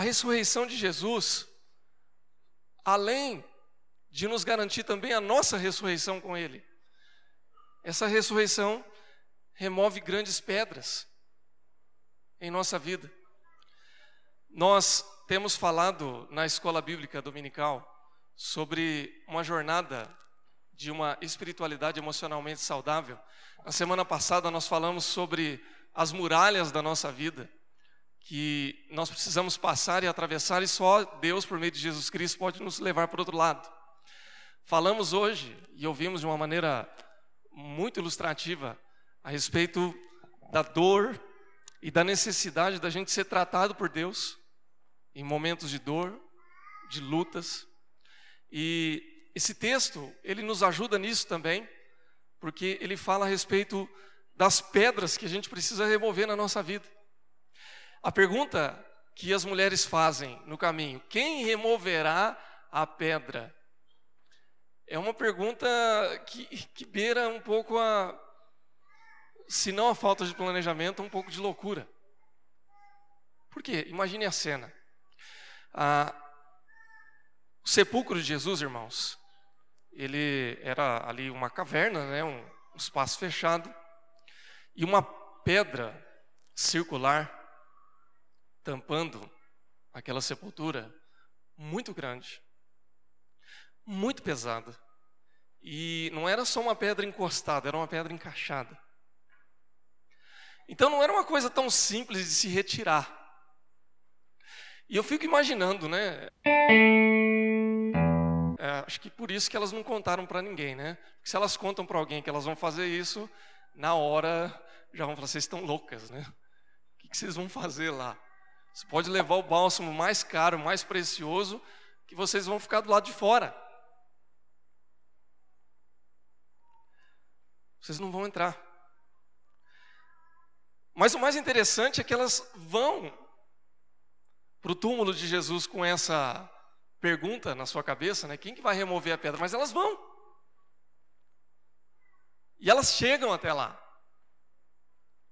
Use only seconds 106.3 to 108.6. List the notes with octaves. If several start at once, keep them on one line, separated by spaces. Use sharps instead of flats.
D4
A3
E2